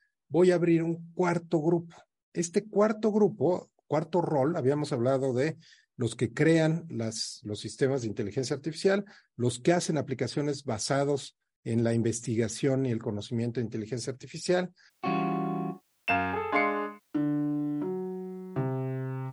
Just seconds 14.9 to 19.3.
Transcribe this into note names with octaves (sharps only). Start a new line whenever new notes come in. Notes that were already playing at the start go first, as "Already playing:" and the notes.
E3 G3 C#4 F4 F#4
F#2 F5 E7
G#4 A4
G#3 D4 F5 C6 C7 C#7
D3
F#3
C3